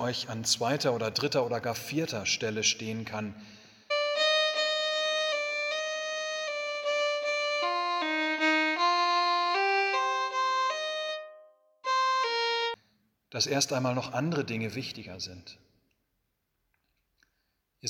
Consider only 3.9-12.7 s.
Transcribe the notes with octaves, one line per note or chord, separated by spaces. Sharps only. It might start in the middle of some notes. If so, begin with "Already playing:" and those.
Already playing: D5
D#5
D#5
D5
D#5
D5
D5
D5
F4
D#4
D#4
F4
G4
C5
C5
D#5
C5
A#4